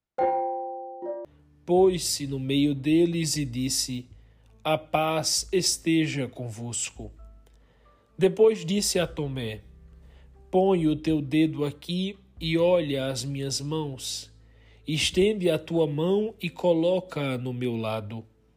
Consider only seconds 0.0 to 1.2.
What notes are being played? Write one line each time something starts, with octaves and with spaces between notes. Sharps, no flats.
F4 C5 G5
F4 D5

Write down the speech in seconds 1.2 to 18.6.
pôs-se no meio deles e disse: A paz esteja convosco. Depois disse a Tomé: Põe o teu dedo aqui e olha as minhas mãos Estende a tua mão e coloca-a no meu lado,